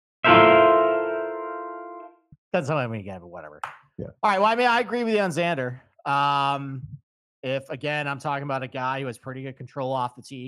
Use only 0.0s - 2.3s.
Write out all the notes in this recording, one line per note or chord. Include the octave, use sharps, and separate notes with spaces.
E4 F4 A4 A#4 C5 E5